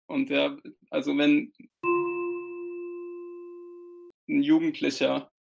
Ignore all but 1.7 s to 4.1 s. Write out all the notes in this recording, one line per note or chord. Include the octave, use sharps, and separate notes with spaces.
F4 C6 E7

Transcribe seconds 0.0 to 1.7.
Und ja, also wenn